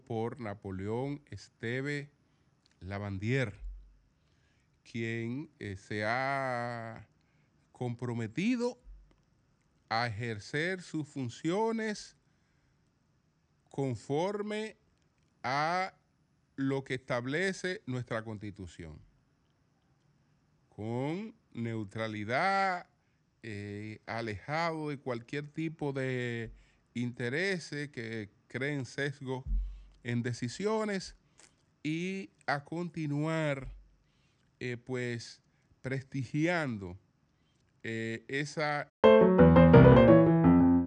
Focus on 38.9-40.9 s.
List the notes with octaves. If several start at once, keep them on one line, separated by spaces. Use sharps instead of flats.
A3 C5
F#3
E2 B4
E2 C5
C2 A#4
B4
A#2 C5
E3 C#5
E3
F2
F2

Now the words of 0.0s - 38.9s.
por Napoleón Esteve Lavandier, quien eh, se ha comprometido a ejercer sus funciones conforme a lo que establece nuestra constitución, con neutralidad, eh, alejado de cualquier tipo de intereses que creen sesgo en decisiones y a continuar eh, pues prestigiando eh, esa